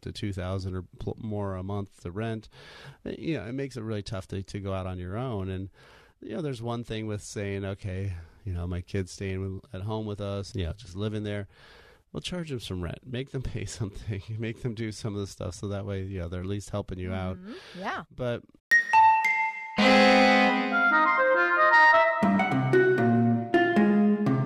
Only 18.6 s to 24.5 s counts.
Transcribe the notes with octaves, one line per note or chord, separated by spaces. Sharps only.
A#6
A5
C7
G#3 B3 C4 G#4
F5
D#4
C6
C5
F4
D#5
A#5
E5
G2
F#5
C3
F#4
A#2
F4
G#3
C3